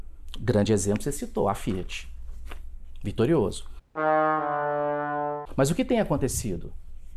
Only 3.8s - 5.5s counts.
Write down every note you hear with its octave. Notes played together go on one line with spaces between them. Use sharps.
D#3
D3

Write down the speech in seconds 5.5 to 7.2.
Mas o que tem acontecido?